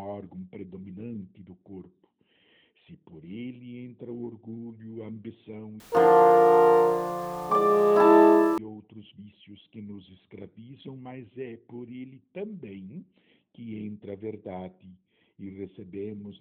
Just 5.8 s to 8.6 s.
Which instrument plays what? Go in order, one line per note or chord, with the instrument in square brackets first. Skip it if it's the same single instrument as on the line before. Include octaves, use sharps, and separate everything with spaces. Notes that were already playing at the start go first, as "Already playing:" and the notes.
[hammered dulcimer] D3 F3 [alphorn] A#4
[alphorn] G#3 [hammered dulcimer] D5 D6
[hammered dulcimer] E4 A5